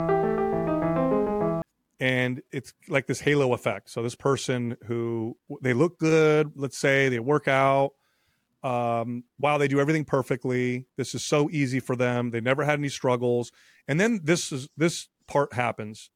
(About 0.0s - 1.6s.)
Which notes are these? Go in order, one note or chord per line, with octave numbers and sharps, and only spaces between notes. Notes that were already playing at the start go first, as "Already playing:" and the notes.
Already playing: E3
G4
A3
G4
E3
D#4
E3
C4
G#3
G#3
E3